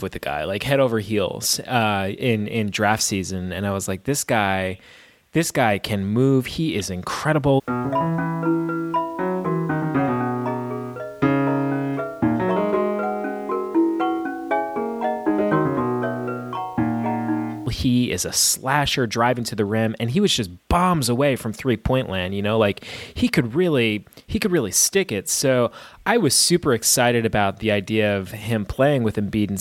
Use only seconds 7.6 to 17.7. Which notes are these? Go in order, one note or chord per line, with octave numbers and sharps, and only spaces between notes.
B2 B4
C#3
E5 B5
E3
E3 C#4
E4 B4
B4
E5 B5
F#3 C#4
E3 F#4 A#4
D#3 C#4
D#3
C#3 G#4 C#5 F#5
B2
C#4
G#4 D#5 A#5
G#4
B4 D#5
C#3 D#4
A#4 D#5 A#5
C#4
G#4 B4 E5
A#2 D#4
F#3
A#4 E5 A#5 C#6
G#3
G#3 F#4
B4 F#5
C#4
F#4 A#4
E4
B4 F#5 C#6
C#4
G#4 C#5 E5 G#5
A#3 G#4
D#5 F#5 A#5
G#3 D#4
G#3
D#3 F#4 A#4 C#5
C#3
B2 F#4
A#4 C#5 E5
B4
F#5 A#5 C#6
A#2 D#4
G#4 D#5 F#5 A#5
D#4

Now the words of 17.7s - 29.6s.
He is a slasher driving to the rim, and he was just bombs away from three point land. You know, like he could really, he could really stick it. So I was super excited about the idea of him playing with Embiid and